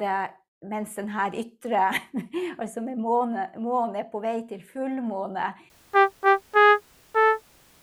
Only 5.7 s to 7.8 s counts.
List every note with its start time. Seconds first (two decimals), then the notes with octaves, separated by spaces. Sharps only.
5.95 G4
6.24 G4
6.55 G#4
7.15 A4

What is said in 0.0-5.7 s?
det mens den her ytre, altså med måne, måne på vei til fullmåne